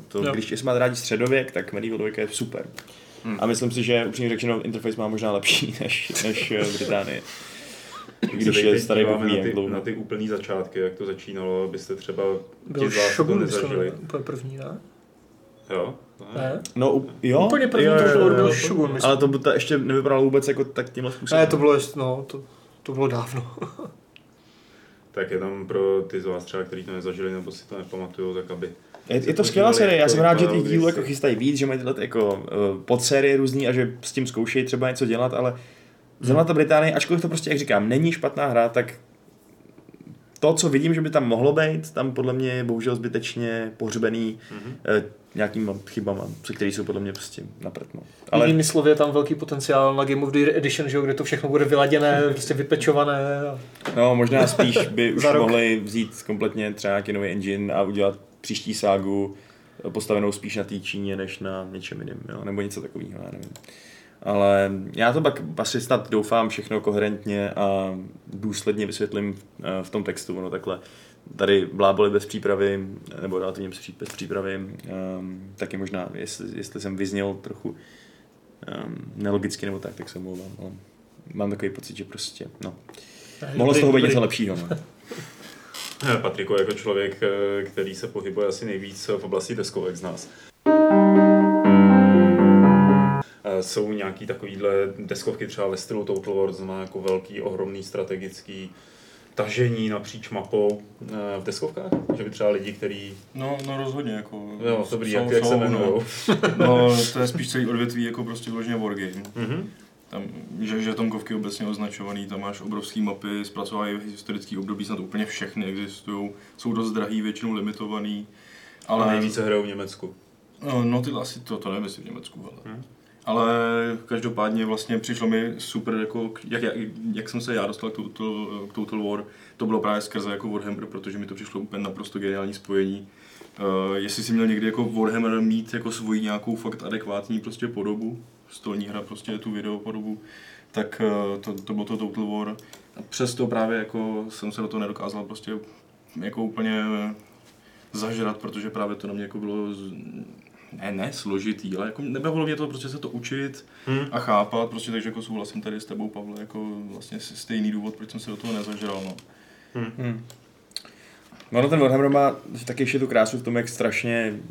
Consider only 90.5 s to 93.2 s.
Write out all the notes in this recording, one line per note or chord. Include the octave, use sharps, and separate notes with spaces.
D#4
G3
D#4
D#4
G2
C4
F3
G2
C#3
C#3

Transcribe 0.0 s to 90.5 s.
To, Jo. když máte rádi středověk, tak Medieval 2 je super. Hmm. A myslím si, že upřímně řečeno interface má možná lepší než, než eh, Británie. Když je starý na ty, dlouho. na ty úplný začátky, jak to začínalo, abyste třeba Byl ti z vás to nezažili. úplně první, ne? Jo? Ne? No, jo, Úplně první jo, to jo, bylo, jo, byl jo. Shogun, myslím. Ale to, by- to ještě nevypadalo vůbec jako tak tímhle způsobem. Ne, to bylo, ještě- no, to, to bylo dávno. Tak jenom pro ty z vás třeba, kteří to nezažili nebo si to nepamatují, tak aby... Je, je to skvělá série, já jsem rád, že ty vypadalo díly jako chystají víc, že mají tyhle jako uh, podsérie různý a že s tím zkoušejí třeba něco dělat, ale zrovna ta Británie, ačkoliv to prostě, jak říkám, není špatná hra, tak to, co vidím, že by tam mohlo být, tam podle mě je bohužel zbytečně pohřbený mm-hmm. uh, nějakýma chybama, se který jsou podle mě prostě na prd, no. Ale... Jinými slovy je tam velký potenciál na Game of the Year Edition, že jo, kde to všechno bude vyladěné, prostě vypečované. A... no, možná spíš by už mohli vzít kompletně třeba nějaký nový engine a udělat příští ságu postavenou spíš na té Číně, než na něčem jiném, jo? nebo něco takového, já nevím. Ale já to pak asi snad doufám všechno koherentně a důsledně vysvětlím eh, v tom textu, no takhle. Tady bláboli bez přípravy, nebo relativně bez přípravy, um, taky možná, jestli, jestli jsem vyzněl trochu um, nelogicky nebo tak, tak se omlouvám, ale mám takový pocit, že prostě, no, mohlo z toho být něco lepšího. No. Patriku, jako člověk, eh, který se pohybuje asi nejvíc v oblasti deskovek z nás,